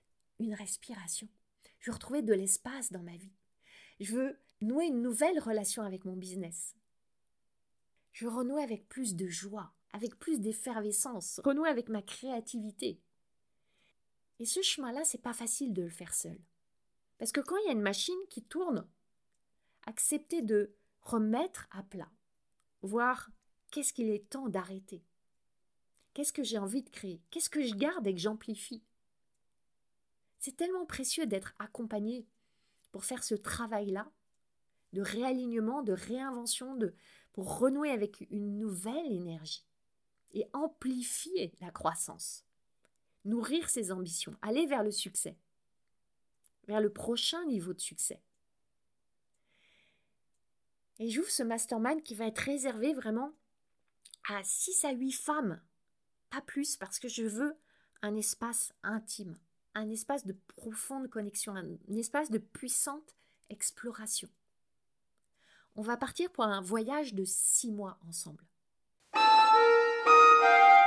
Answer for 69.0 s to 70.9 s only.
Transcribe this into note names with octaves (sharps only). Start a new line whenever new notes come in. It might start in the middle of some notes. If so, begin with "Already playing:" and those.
A5 E6
A#4
A#4 D#6
F5 G5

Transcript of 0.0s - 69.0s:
une respiration, je veux retrouver de l'espace dans ma vie. Je veux nouer une nouvelle relation avec mon business. Je veux avec plus de joie, avec plus d'effervescence, renouer avec ma créativité. Et ce chemin-là, c'est pas facile de le faire seul. Parce que quand il y a une machine qui tourne, accepter de remettre à plat, voir qu'est-ce qu'il est temps d'arrêter, qu'est-ce que j'ai envie de créer, qu'est-ce que je garde et que j'amplifie. C'est tellement précieux d'être accompagné pour faire ce travail-là, de réalignement, de réinvention, de, pour renouer avec une nouvelle énergie et amplifier la croissance, nourrir ses ambitions, aller vers le succès, vers le prochain niveau de succès. Et j'ouvre ce mastermind qui va être réservé vraiment à 6 à 8 femmes, pas plus, parce que je veux un espace intime, un espace de profonde connexion, un espace de puissante exploration. On va partir pour un voyage de six mois ensemble,